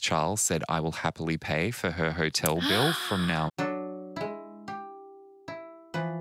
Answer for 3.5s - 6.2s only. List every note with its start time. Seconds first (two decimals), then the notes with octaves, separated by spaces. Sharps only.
3.58 F#3 D4 A4
4.16 G#3 E4
4.68 G4
5.48 E4
5.94 E3 F3 B4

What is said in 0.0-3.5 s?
Charles said, I will happily pay for her hotel bill from now